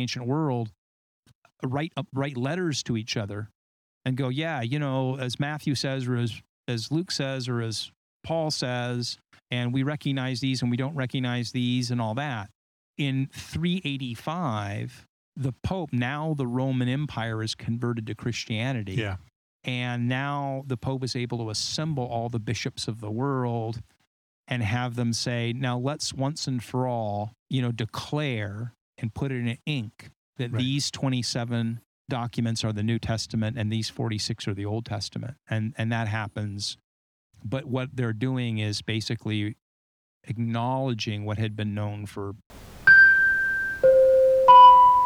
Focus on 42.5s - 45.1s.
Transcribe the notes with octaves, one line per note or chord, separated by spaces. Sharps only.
G6
C5
B5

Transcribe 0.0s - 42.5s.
ancient world write up, write letters to each other and go, yeah, you know, as Matthew says, or as, as Luke says, or as Paul says, and we recognize these and we don't recognize these and all that. In 385, the Pope, now the Roman Empire is converted to Christianity. Yeah. And now the Pope is able to assemble all the bishops of the world and have them say, now let's once and for all, you know, declare and put it in ink that Right. these 27 documents are the New Testament and these 46 are the Old Testament. And, and that happens. But what they're doing is basically acknowledging what had been known for